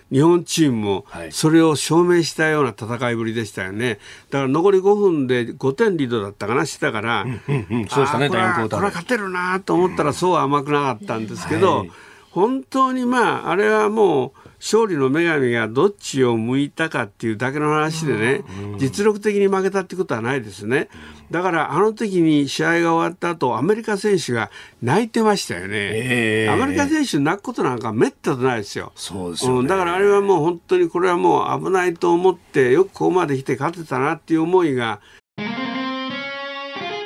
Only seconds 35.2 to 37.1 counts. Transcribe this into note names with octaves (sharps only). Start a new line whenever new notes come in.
G#3
A#3
C4
A#3
C4
C#4
G4
F4
G#4